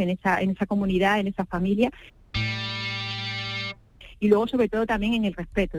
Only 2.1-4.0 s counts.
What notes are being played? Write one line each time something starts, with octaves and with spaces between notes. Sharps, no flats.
A2 G3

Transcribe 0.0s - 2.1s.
en, esa, en esa comunidad, en esa familia